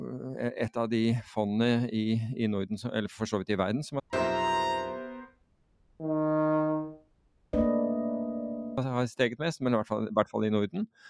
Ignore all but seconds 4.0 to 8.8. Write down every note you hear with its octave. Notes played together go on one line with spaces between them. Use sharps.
B1 F2 B3 G4 A#4 C5 E5 A#5
D#3
A3 A#3 D4 B4 D5 D#5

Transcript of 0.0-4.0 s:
eh, et av de fondene i, i, Norden, eller for så vidt i verden, som